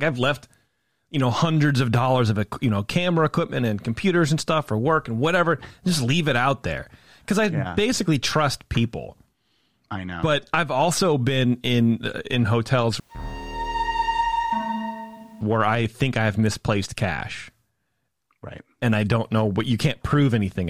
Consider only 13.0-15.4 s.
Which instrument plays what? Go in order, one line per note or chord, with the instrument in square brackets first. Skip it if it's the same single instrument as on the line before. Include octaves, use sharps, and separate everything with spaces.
[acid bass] D#1 [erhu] A#5
[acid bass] A3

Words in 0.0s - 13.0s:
I've left, you know, hundreds of dollars of you know camera equipment and computers and stuff for work and whatever. Just leave it out there because I Yeah. basically trust people. I know. But I've also been in in hotels